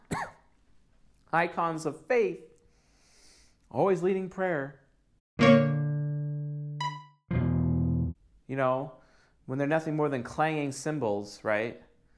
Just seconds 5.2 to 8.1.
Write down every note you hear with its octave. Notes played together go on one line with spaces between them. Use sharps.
A#2 D3 A#3 C#5
B5
E2 B2 F3